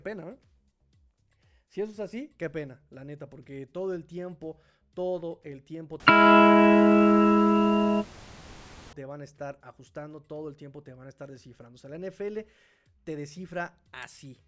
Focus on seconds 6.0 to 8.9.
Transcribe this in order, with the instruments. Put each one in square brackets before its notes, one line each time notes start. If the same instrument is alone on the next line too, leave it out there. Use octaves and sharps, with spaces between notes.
[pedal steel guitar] G#3 E4 F6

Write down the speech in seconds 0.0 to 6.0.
pena, ¿eh? Si eso es así, qué pena, la neta, porque todo el tiempo, todo el tiempo